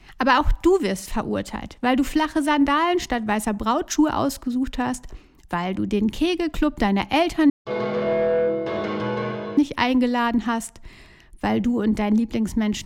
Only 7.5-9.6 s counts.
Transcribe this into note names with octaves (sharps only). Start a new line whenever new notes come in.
C#2 B2 E3 A3
D#3
E2 E3
E2 G#2 E3 F#3 A3
D#2 D#3
B2
D#2 D#3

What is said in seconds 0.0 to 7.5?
Aber auch du wirst verurteilt, weil du flache Sandalen statt weißer Brautschuhe ausgesucht hast, weil du den Kegelclub deiner Eltern